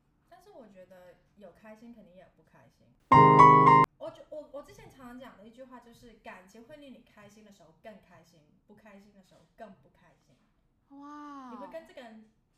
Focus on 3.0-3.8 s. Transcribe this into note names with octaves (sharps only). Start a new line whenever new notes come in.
C3 D#3 G#3 A#5 C6
B5 C#6
A#5 C6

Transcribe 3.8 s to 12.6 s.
我就我我之前常常讲的一句话就是，感情会令你开心的时候更开心，不开心的时候更不开心。哇！你会跟这个人